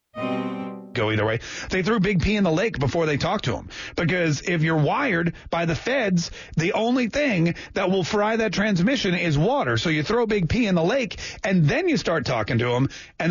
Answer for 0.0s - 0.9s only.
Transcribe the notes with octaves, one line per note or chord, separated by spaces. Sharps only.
B2 G3 C4 D#5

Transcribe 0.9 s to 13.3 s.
go either way. They threw Big P in the lake before they talked to him. Because if you're wired by the feds, the only thing that will fry that transmission is water. So you throw Big P in the lake and then you start talking to him. And